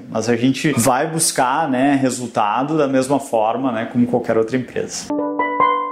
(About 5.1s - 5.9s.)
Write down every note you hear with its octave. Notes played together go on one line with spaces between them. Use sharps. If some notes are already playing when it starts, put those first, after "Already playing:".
Already playing: D4
B4
B4 B5
B4 C6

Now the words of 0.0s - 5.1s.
Mas a gente vai buscar, né, resultado da mesma forma, né, como qualquer outra empresa.